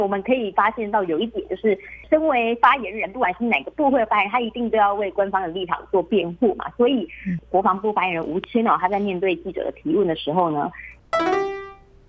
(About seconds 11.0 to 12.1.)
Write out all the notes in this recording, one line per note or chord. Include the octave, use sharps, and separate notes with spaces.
E5
E4
F#4
G4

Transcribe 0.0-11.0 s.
我们可以发现到有一点，就是身为发言人，不管是哪个部会发言，他一定都要为官方的立场做辩护嘛。所以，国防部发言人吴谦哦，他在面对记者的提问的时候呢。